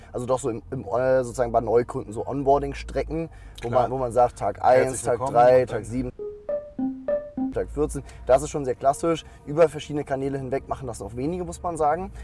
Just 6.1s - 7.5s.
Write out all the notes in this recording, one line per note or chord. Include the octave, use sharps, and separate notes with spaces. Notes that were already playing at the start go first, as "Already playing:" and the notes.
G#4
D5
C4
D5
C4